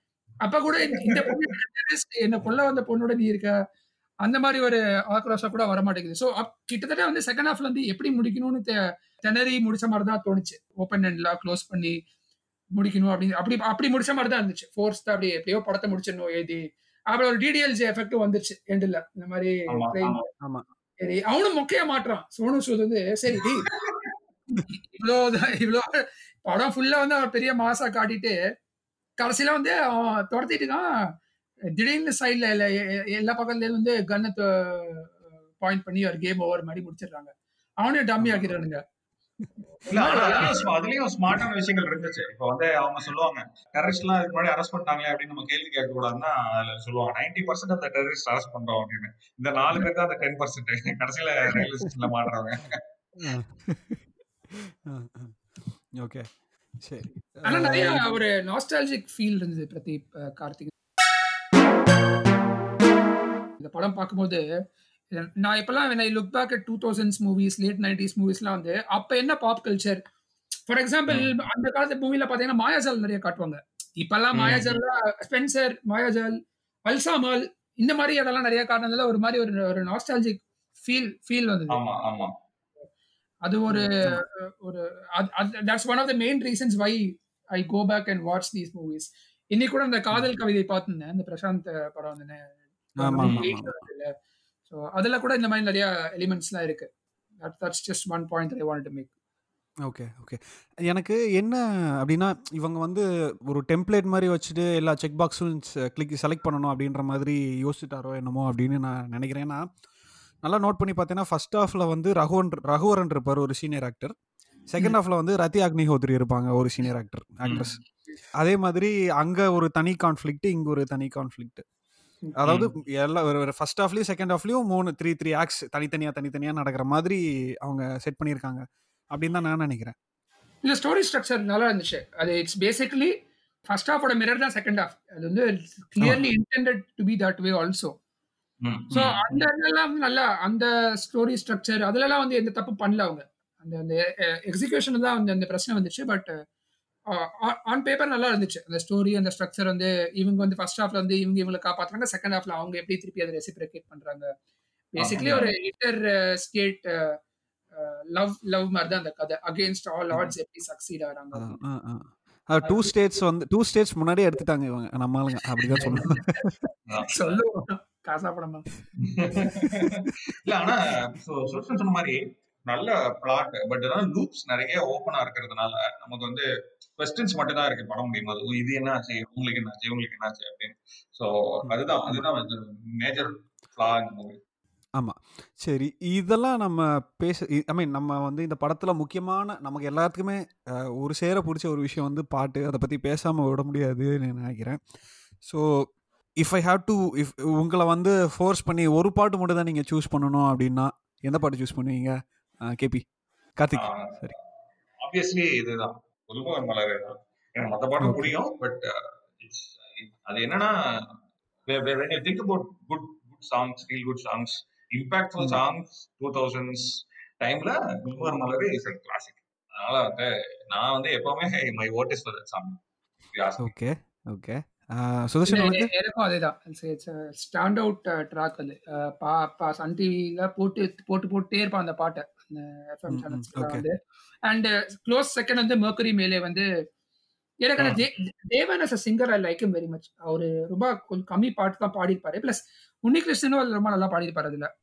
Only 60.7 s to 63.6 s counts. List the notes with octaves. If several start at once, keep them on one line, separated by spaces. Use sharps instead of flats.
F#5 E6 G#6 A#6 C#7
F#3 G#3 A#3 C4 C#4 E4
A#2 F3 C#5 G6
A#2 G3
G#3 A#3 E4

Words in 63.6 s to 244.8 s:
இந்த படம் பார்க்கும்போது நான் இப்பெல்லாம் when I look back at two thousands movies late nineties மூவிஸ்லாம் வந்து அப்ப என்ன பாப் கல்ச்சர் ஃபார் எக்ஸாம்பிள் அந்த காலத்து மூவில பாத்தீங்கன்னா மாயாஜால் நிறைய காட்டுவாங்க. இப்பெல்லாம். மாயாஜால் ஸ்பென்சர் மாயாஜால் அல்சாமல் இந்த மாதிரி அதெல்லாம் நிறைய காட்டினதுல ஒரு மாதிரி ஒரு ஒரு நாஸ்டாலஜிக் ஃபீல் ஃபீல் வந்தது. ஆமா ஆமா. அது ஒரு ஒரு that's one of the main reasons why I go back and watch these movies இன்னைக்கு கூட அந்த காதல் கவிதை பார்த்துருந்தேன் இந்த பிரசாந்த் படம் வந்து. ஸோ அதுல கூட இந்த மாதிரி நிறைய எலிமெண்ட்ஸ்லாம் இருக்கு. That's just one point I want to make okay okay எனக்கு என்ன அப்படின்னா இவங்க வந்து ஒரு டெம்ப்ளேட் மாதிரி வச்சுட்டு எல்லா செக் பாக்ஸும் கிளிக் செலக்ட் பண்ணணும் அப்படின்ற மாதிரி யோசிச்சுட்டாரோ என்னமோ அப்படின்னு நான் நினைக்கிறேன். நல்லா நோட் பண்ணி பார்த்தீங்கன்னா ஃபர்ஸ்ட் ஹாஃப்ல வந்து ரகுவன் ரகுவரன் இருப்பார் ஒரு சீனியர் ஆக்டர் செகண்ட் ஹாஃப்ல வந்து ரத்தி அக்னிஹோத்ரி இருப்பாங்க ஒரு சீனியர் ஆக்டர் ஆக்ட்ரஸ் அதே மாதிரி அங்க ஒரு தனி கான்ஃப்ளிக்ட் இங்க ஒரு தனி கான்ஃப்ளிக்ட் அதாவது எல்லா ஒரு ஃபர்ஸ்ட் ஹாஃப்லயும் செகண்ட் ஹாஃப்லயும் மூணு த்ரீ த்ரீ ஆக்ஸ் தனித்தனியா தனித்தனியா நடக்கிற மாதிரி அவங்க செட் பண்ணியிருக்காங்க. அப்படின்னு தான் நான் நினைக்கிறேன். இந்த ஸ்டோரி ஸ்ட்ரக்சர் நல்லா இருந்துச்சு. அது இட்ஸ் பேசிக்கலி ஃபர்ஸ்ட் ஹாஃபோட மிரர் தான் செகண்ட் ஹாஃப் அது வந்து clearly intended to be that way also so. அந்த இதெல்லாம் நல்லா அந்த ஸ்டோரி ஸ்ட்ரக்சர் அதுலலாம் வந்து எந்த தப்பும் பண்ணல அவங்க. அந்த அந்த எக்ஸிகியூஷன் தான் வந்து அந்த பிரச்சனை வந்துச்சு பட் ஆன் பேப்பர் நல்லா இருந்துச்சு. அந்த ஸ்டோரி அந்த ஸ்ட்ரக்சர் வந்து இவங்க வந்து ஃபர்ஸ்ட் ஹாஃப்ல வந்து இவங்க இவங்களை காப்பாத்துறாங்க செகண்ட் ஹாஃப்ல அவங்க எப்படி திருப்பி அதை ரெசிப்ரிகேட் பண்றாங்க. பேசிக்கலி ஒரு இன்டர் ஸ்டேட் லவ் லவ் மாதிரி தான் அந்த கதை. அகேன்ஸ்ட் ஆல் ஆட்ஸ் எப்படி சக்சீட் ஆகிறாங்க டூ ஸ்டேட்ஸ் வந்து டூ ஸ்டேட்ஸ் முன்னாடியே எடுத்துட்டாங்க இவங்க. நம்ம ஆளுங்க. அப்படிதான் சொல்லுவாங்க. சொல்லுவோம். காசா படமா இல்ல ஆனா சொன்ன மாதிரி நல்ல பிளாட் பட் அதான் லூப்ஸ் நிறைய ஓப்பனா இருக்கிறதுனால நமக்கு வந்து கொஸ்டின்ஸ் மட்டும் தான் இருக்கு படம் முடியும் அது இது என்ன ஆச்சு? உங்களுக்கு என்ன ஆச்சு? உங்களுக்கு என்ன ஆச்சு? அப்படின்னு. ஸோ அதுதான் அதுதான் மேஜர் ஃபிளா இந்த மூவி சரி இதெல்லாம் நம்ம பேச ஐ மீன் நம்ம வந்து இந்த படத்தில் முக்கியமான நமக்கு எல்லாத்துக்குமே ஒரு சேர பிடிச்ச ஒரு விஷயம் வந்து பாட்டு. அதை பற்றி பேசாமல் விட முடியாதுன்னு நினைக்கிறேன். So if I have to if உங்களை வந்து ஃபோர்ஸ் பண்ணி ஒரு பாட்டு மட்டும் தான் நீங்கள் சூஸ் பண்ணணும் அப்படின்னா எந்த பாட்டு சூஸ் பண்ணுவீங்க? கேபி. கார்த்திக். சரி. ஆப்வியஸ்லி இதுதான். புதுமுக மலர் தான். எனக்கு மத்த பாட்டும். புரியும் பட் அது என்னன்னா think about good good songs feel good songs impactful Mm. Songs two thousands டைம்ல புதுமுக மலர் இஸ் அ கிளாசிக் அதனால வந்து நான் வந்து எப்பவுமே my vote is for that song okay okay Sudarshan எனக்கும் அதேதான். ஸ்டாண்ட் அவுட் ட்ராக் அது. பா- சன் டிவில போட்டு போட்டு போட்டே இருப்பான் அந்த பாட்டை. அந்த எஃப்எம். வந்து. அண்ட் க்ளோஸ் செகண்ட் வந்து மெர்க்கரி மேலே வந்து எனக்கு அந்த Devan as a singer I like very much அவரு ரொம்ப கொஞ்சம் கம்மி பாட்டு தான் பாடியிருப்பாரு. பிளஸ் உன்னிகிருஷ்ணனும் அது ரொம்ப நல்லா பாடியிருப்பாரு அதுல.